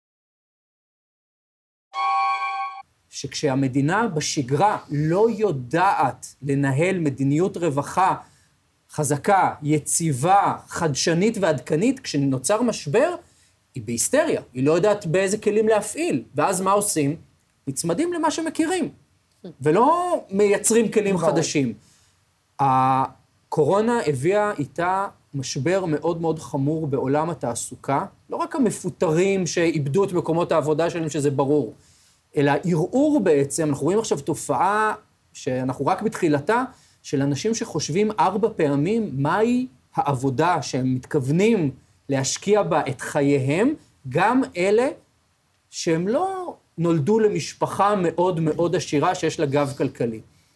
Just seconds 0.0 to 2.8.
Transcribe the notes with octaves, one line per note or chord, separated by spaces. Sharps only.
G5 G#5 B5 C#6